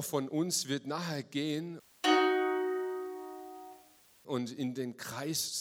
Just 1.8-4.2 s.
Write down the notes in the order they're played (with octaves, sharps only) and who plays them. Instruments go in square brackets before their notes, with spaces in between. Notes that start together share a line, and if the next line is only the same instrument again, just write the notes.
[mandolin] D#4 F#4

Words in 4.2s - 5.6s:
und in den Kreis